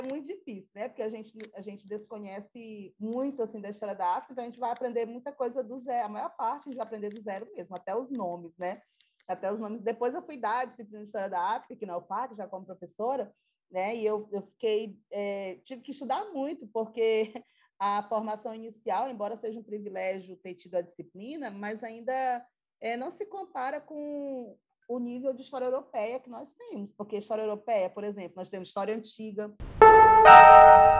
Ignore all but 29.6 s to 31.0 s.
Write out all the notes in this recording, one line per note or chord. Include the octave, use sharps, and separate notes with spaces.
A4
D#5 F#5 G5 A#5 E6